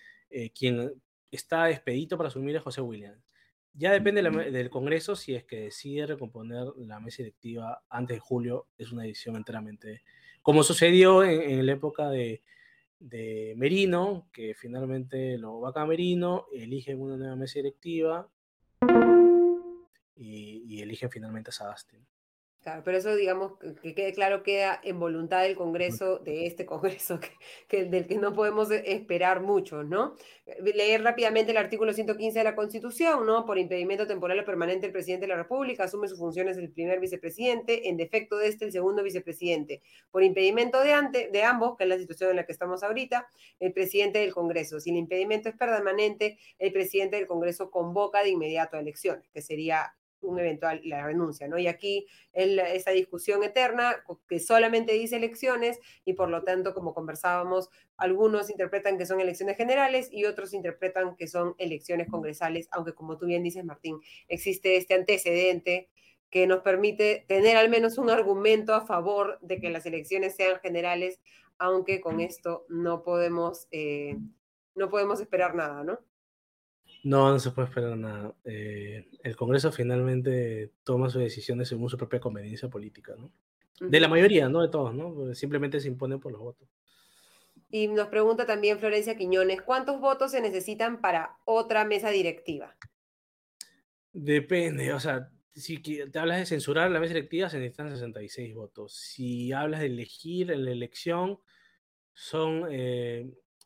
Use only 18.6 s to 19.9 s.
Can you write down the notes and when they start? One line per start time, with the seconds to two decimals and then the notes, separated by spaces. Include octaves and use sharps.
18.82 B3
18.89 F4
18.95 A#3
19.02 F4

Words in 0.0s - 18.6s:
eh, quien está expedito para asumir es José Williams. Ya depende del Congreso si es que decide recomponer la mesa directiva antes de julio, es una decisión enteramente, como sucedió en la época de, de Merino, que finalmente lo vaca Merino, eligen una nueva mesa directiva